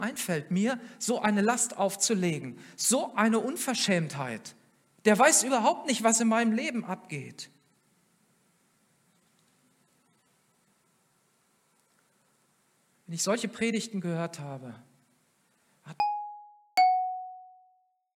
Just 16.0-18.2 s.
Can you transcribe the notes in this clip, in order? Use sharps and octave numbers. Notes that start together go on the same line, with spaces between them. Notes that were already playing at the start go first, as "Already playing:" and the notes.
Already playing: G#5
F#5